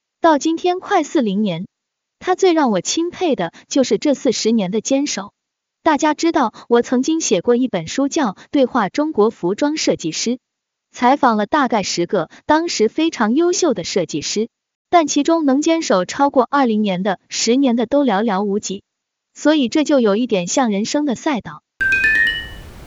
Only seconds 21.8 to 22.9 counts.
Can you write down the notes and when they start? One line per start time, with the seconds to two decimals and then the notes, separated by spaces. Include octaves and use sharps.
21.81 G6
21.92 D#7
22.04 A6
22.15 A#6
22.27 F#7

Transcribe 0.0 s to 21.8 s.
到今天快四零年，他最让我钦佩的就是这四十年的坚守。大家知道，我曾经写过一本书叫《对话中国服装设计师》，采访了大概十个当时非常优秀的设计师，但其中能坚守超过二零年的、十年的都寥寥无几。所以这就有一点像人生的赛道，